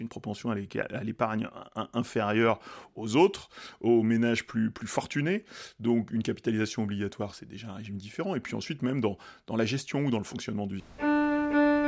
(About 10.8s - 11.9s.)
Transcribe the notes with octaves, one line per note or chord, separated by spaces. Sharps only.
D4
D4